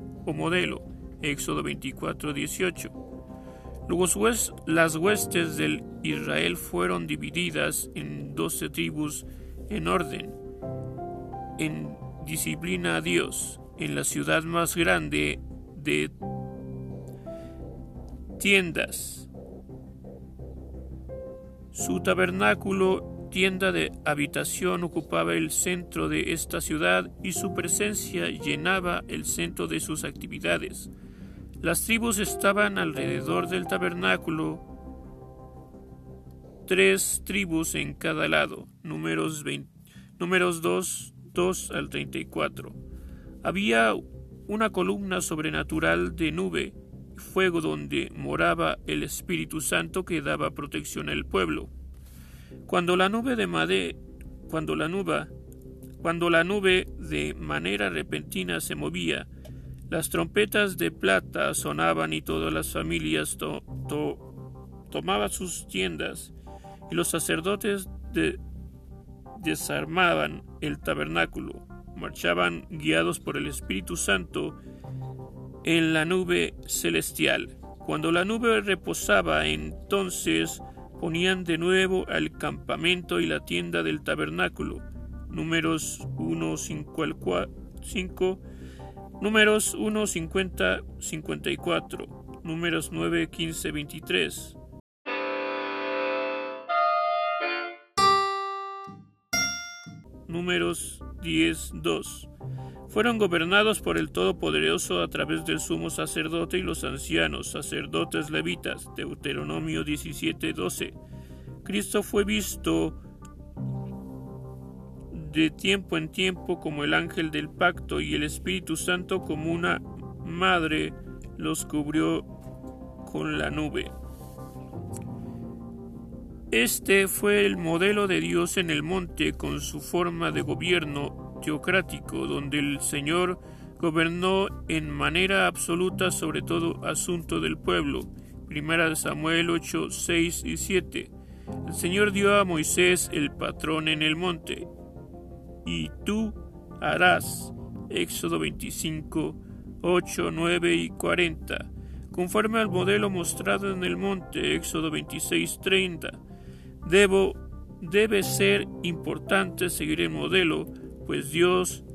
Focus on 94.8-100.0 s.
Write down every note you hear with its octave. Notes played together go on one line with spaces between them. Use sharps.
C3 E3 A3 B3 C4 D4
D#5 F5
D3 F4
G4
F5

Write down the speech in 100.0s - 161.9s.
números 10, 2 fueron gobernados por el Todopoderoso a través del sumo sacerdote y los ancianos sacerdotes levitas. Deuteronomio 17:12. Cristo fue visto de tiempo en tiempo como el ángel del pacto y el Espíritu Santo como una madre los cubrió con la nube. Este fue el modelo de Dios en el monte con su forma de gobierno teocrático, donde el Señor gobernó en manera absoluta sobre todo asunto del pueblo. Primera de Samuel 8, 6 y 7. El Señor dio a Moisés el patrón en el monte. Y tú harás. Éxodo 25, 8, 9 y 40. Conforme al modelo mostrado en el monte. Éxodo 26, 30. Debo, debe ser importante seguir el modelo pues Dios